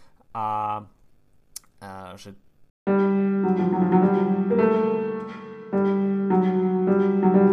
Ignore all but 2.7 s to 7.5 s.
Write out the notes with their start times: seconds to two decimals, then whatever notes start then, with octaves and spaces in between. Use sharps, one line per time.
2.87 G3
3.43 F#3
3.58 F3
3.72 F#3
3.82 F3
3.92 F#3
4.02 G3
4.50 A#3
4.59 A3
5.73 G3
6.30 F#3
6.87 G3
7.23 F#3
7.34 G3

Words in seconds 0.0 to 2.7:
a, že